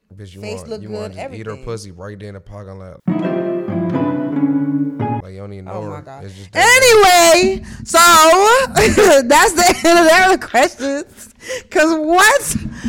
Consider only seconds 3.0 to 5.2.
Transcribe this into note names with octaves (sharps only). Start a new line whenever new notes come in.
F#3 D#4 E4
F4 G4 B4 C5 D#5 E5
G2 F3 E4
C#3 C4 D4 B4 E5 B5
D3 C#4
A#2 G#4 G#5